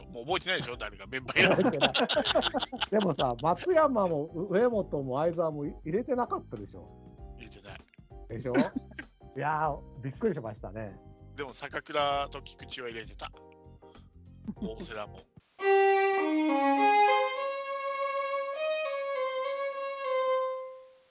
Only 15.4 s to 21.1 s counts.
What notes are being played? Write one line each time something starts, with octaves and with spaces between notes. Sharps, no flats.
G4
D#4
C#4
G#4
C5
C#5
D#5
C#5
C5
C#5
C#5
C5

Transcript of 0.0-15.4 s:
もう覚えてないでしょ、 誰がメンバーやるでもさ、松山も上本も相沢も入れてなかったでしょ？入れてない。でしょ？いやー、びっくりしましたね。でも、坂倉と菊池は入れてた。大瀬良も。